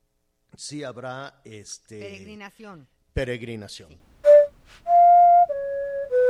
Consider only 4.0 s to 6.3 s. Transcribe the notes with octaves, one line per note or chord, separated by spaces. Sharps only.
D5
F5
D5
C#5
B4